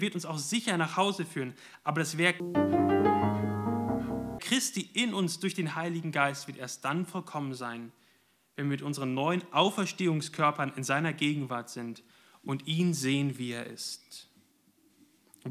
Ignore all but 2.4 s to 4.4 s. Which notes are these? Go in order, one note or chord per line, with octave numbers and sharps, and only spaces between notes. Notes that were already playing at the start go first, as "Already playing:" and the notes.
Already playing: F3
G2 D4
F4
G2
G4
G#3
G#4
G#2
G#2
A#3
C2
C2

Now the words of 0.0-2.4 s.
wird uns auch sicher nach Hause führen. Aber das Werk